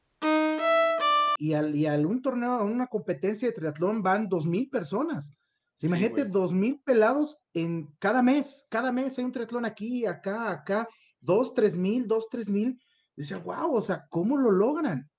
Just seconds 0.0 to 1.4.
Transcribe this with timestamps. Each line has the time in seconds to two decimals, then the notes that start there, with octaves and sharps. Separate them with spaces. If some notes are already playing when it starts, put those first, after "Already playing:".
0.22 D#4
0.60 E5
1.00 D5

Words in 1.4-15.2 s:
Y al, y al un torneo, a una competencia de triatlón van dos mil personas. imagínate dos mil pelados en cada mes. Cada mes hay un triatlón aquí, acá, acá. Dos, tres mil, dos, tres mil. Dice, wow, o sea, ¿cómo lo logran?